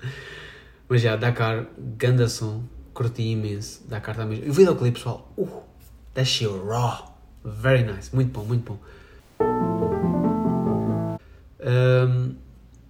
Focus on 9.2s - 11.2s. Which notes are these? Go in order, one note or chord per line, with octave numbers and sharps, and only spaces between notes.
B1 A4
A2 F3
F1 A4
G4
E2 C3 F3
D4
E2 A3
C3 F3
A1
A2 E3